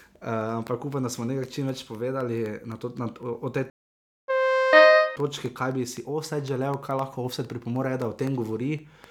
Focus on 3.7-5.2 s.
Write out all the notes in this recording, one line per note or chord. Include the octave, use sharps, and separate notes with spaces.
C5
D#5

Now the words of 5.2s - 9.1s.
točki, kaj bi si offset želel, kaj lahko offset pripomore, da o tem govori.